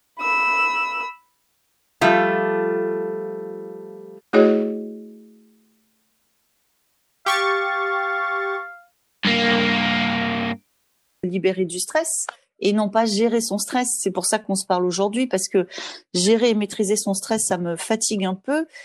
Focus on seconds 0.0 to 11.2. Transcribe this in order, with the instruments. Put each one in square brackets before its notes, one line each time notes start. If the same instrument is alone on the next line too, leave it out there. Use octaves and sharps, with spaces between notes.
[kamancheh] B5 E6
[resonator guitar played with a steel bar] F3 G3 A3 F4 E5
[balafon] A3 E4 F#4 G#4 C#5 D#5
[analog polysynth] G4 C#6 A6 [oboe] F5
[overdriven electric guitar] G2 A#3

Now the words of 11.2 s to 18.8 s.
libérer du stress et non pas gérer son stress. C'est pour ça qu'on se parle aujourd'hui parce que gérer et maîtriser son stress, ça me fatigue un peu.